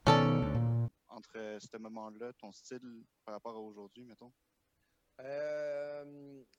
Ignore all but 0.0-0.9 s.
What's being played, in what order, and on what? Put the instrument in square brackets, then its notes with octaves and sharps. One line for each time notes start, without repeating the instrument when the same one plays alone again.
[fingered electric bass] B2 D#3 B3 [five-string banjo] C#4 A4 D5
[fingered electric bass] D2
A#2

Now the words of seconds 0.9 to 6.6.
entre euh, ce moment-là, ton style par rapport à aujourd'hui, mettons? Euh,